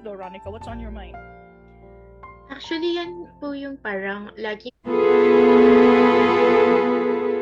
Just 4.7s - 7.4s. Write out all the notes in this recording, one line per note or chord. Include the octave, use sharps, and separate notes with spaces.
B3 F4 G#4 A4 B4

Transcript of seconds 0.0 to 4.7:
though, Ronica? What's on your mind? Actually, yan po yung parang lagi